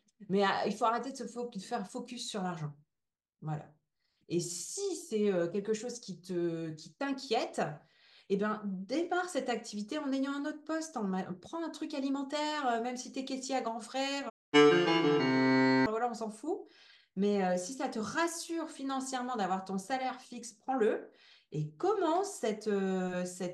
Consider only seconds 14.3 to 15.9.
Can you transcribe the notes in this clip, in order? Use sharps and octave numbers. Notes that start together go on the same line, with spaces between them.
D3
F3
E3
D3
C3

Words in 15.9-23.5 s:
euh, voilà, on s'en fout. Mais euh, si ça te rassure financièrement d'avoir ton salaire fixe, prends-le et commence cette,